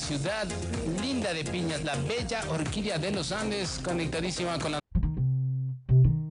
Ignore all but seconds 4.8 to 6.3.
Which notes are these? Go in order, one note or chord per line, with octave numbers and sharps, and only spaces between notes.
F3
D#3
C3
C3
D#3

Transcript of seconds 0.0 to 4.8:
ciudad linda de Piñas, la bella orquídea de los Andes, conectadísima con la